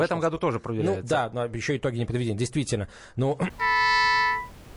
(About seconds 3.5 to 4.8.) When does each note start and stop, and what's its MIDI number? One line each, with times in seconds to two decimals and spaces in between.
3.61 4.35 69
3.61 4.44 83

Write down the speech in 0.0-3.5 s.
В этом году тоже проверяется. Ну, да, но еще итоги не подведены, действительно. Но